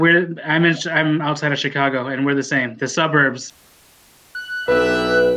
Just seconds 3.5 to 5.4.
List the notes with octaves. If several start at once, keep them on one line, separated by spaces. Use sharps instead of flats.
F#6
B1 D4 G4 B4 E5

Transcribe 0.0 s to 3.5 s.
we're I'm in I'm outside of Chicago, and we're the same. The suburbs